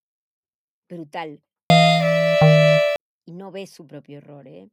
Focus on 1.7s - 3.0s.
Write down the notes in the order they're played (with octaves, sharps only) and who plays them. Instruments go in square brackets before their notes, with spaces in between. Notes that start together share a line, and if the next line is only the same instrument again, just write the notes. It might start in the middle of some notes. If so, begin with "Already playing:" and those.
Already playing: [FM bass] E3 [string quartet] D#5 F5
[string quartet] D5 E5
[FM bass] D#3